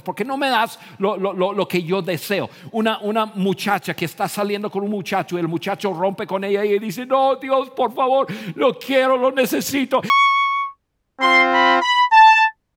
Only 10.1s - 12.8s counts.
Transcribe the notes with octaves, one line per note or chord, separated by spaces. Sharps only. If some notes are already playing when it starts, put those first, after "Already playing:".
Already playing: C#6
C4 F4 C6
B5
B5
A5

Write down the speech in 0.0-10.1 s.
¿Por qué no me das lo, que yo deseo? Una, una muchacha que está saliendo con un muchacho y el muchacho rompe con ella y dice, no, Dios, por favor, lo quiero, lo necesito.